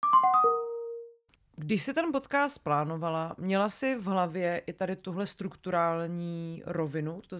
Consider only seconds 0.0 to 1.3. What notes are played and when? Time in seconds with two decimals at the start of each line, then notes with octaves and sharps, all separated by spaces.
0.03 D6
0.13 C6
0.23 F#5
0.34 D#6
0.44 A#4